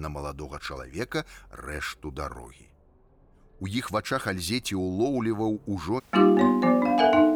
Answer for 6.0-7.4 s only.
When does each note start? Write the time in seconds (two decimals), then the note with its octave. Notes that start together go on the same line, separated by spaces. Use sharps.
6.13 G3 A#3 D#4 F4 G4 D6
6.37 B3 C#5 C6
6.62 F3 B3 C5
6.82 D4 F5
6.98 A4 A#4 E5 F#5 G#5
7.13 D#4 A4 E5 G5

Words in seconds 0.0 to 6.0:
на маладога чалавека рэшту дарогі. У іх вачах альзеці улоўліваў ужо